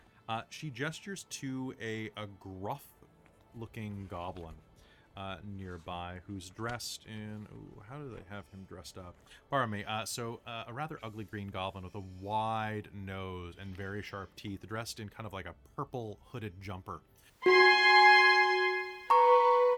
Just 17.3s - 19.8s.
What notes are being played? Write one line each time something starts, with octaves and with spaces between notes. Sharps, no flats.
F#4 G#5 C6
B4 A#5 C#6